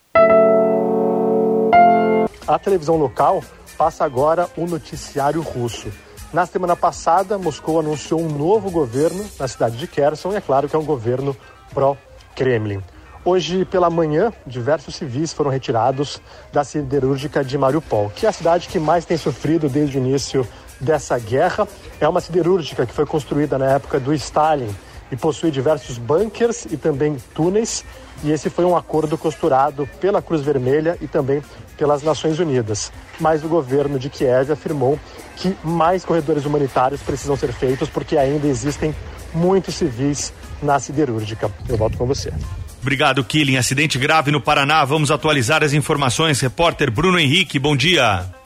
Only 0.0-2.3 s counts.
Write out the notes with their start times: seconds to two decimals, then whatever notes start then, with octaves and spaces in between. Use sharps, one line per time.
0.15 C#3 F#3 A3 E5
0.30 E5
1.72 C3 F3 A3 F5